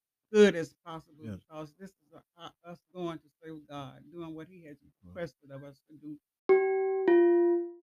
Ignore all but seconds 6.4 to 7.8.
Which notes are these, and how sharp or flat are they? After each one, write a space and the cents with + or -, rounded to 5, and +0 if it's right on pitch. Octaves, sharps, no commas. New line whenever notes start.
G4 -35
F4 -15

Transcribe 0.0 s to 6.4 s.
good as possible Yes. because this is a, a- us going to serve God, doing what He has requested of us to do